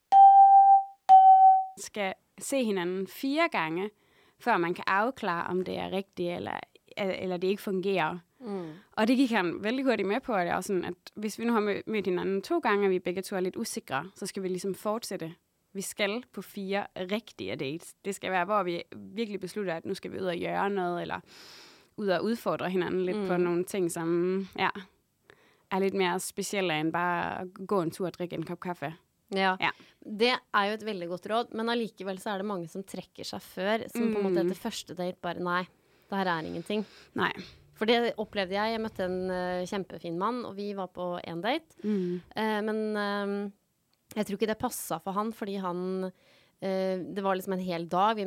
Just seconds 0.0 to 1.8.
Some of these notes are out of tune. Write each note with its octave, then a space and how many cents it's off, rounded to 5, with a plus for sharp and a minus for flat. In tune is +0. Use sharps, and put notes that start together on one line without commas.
G5 +5
G5 -45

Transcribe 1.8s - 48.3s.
skal se hinanden fire gange, før man kan afklare, om det er rigtigt, eller, eller det ikke fungerer. Mm. Og det gik han vældig hurtigt med på, at, er sådan, at hvis vi nu har mødt, mødt hinanden to gange, og vi begge to er lidt usikre, så skal vi ligesom fortsætte. Vi skal på fire rigtige dates. Det skal være, hvor vi virkelig beslutter, at nu skal vi ud og gøre noget, eller ud og udfordre hinanden lidt mm. på nogle ting, som ja, er lidt mere specielle end bare at gå en tur og drikke en kop kaffe. Ja. Ja. Det er jo et veldig godt råd, men allikevel så er det mange som trekker seg før. Som på en måte etter første date bare Nei, det her er ingenting. Nej. For det opplevde jeg. Jeg møtte en eh, kjempefin mann, og vi var på én date. Mm. Eh, men eh, jeg tror ikke det passa for han, fordi han Det var liksom en hel dag. Vi